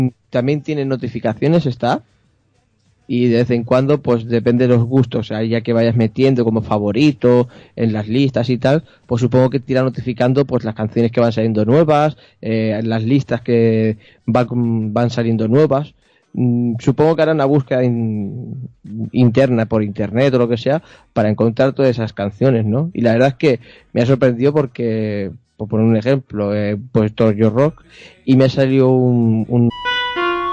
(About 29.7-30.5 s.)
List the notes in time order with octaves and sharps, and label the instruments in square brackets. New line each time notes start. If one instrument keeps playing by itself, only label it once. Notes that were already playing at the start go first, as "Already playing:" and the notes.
Already playing: [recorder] B5
[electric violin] B4
[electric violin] F4 [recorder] C#6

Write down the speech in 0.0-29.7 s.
también tiene notificaciones está y de vez en cuando pues depende de los gustos, ahí ya que vayas metiendo como favorito en las listas y tal, pues supongo que te irá notificando pues las canciones que van saliendo nuevas, eh, las listas que van, van saliendo nuevas. Mm, Supongo que harán una búsqueda in- interna por internet o lo que sea para encontrar todas esas canciones, ¿no? Y la verdad es que me ha sorprendido porque, por poner un ejemplo, he puesto Yo Rock y me ha salido un,